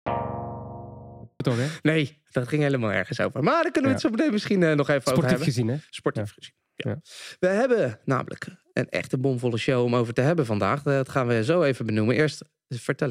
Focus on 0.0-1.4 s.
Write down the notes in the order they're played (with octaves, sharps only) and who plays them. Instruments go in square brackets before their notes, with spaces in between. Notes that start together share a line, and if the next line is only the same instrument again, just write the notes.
[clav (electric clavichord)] C#2 F#2 A#2